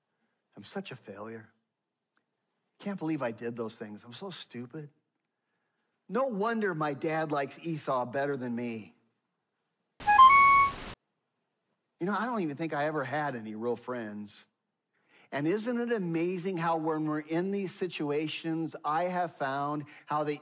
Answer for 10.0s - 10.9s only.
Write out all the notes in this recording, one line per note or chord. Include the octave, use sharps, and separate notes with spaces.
G#5
C6
C#6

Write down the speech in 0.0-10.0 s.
I'm such a failure. Can't believe I did those things. I'm so stupid. No wonder my dad likes Esau better than me.